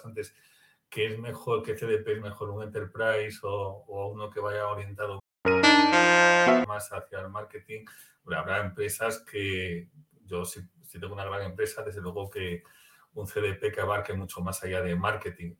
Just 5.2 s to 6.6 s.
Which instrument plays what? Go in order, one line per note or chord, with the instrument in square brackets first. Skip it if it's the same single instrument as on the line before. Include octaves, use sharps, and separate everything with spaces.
[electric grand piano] F#2 A#4 D#7
[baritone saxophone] D4 [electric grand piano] D#4
[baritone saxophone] F3
[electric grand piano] B3 F#4 E5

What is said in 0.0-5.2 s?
antes, ¿qué es mejor, qué CDP es mejor, un enterprise o, o uno que vaya orientado